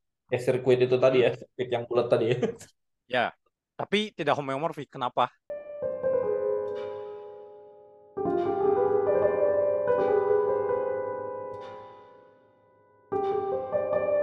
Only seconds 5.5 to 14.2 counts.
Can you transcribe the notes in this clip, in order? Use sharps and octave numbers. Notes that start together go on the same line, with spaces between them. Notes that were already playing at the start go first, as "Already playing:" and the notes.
Already playing: D5
C5
C5
B4
G#4
G4
F4
G4
G#4
G4
B4
G#4
D5
C5
D5
C5
B4
G4
G#4
B4
C5
B4
G4
G4
C5
D5
D5